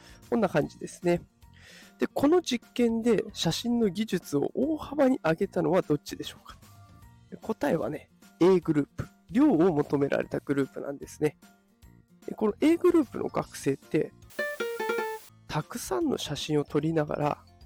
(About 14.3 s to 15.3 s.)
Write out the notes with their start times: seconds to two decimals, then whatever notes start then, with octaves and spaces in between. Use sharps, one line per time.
14.39 D5
14.60 A#4
14.80 A4
14.89 A#4
14.98 A4